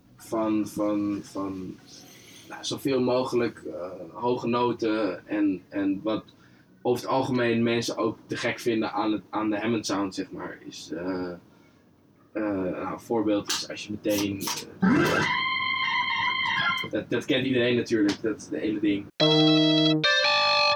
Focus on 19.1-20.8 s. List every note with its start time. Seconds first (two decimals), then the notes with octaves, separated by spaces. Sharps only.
19.21 D#3 E5
20.04 C5 D5
20.25 G#5 A5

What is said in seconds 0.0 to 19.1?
van, van, van nou, zoveel mogelijk uh, hoge noten en, en wat over het algemeen mensen ook te gek vinden aan, het, aan de Hammond sound, zeg maar. Is, uh, uh, nou, een voorbeeld is als je meteen. dat, dat kent iedereen natuurlijk, dat hele ding.